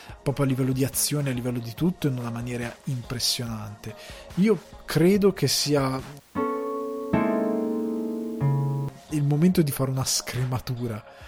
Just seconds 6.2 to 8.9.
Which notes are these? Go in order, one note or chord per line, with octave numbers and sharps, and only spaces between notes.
B3 C#4 A4
G#3 A#3 C4 D#4 E4 A4
C#3